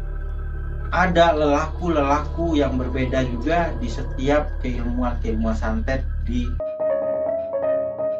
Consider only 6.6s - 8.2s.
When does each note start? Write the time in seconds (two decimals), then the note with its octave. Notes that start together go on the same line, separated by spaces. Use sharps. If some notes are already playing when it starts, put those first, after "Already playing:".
Already playing: D#5
6.80 D#5
6.90 C#5
7.02 D#5
7.14 D#5
7.26 E5
7.53 C#5
7.62 D#5
7.98 D#5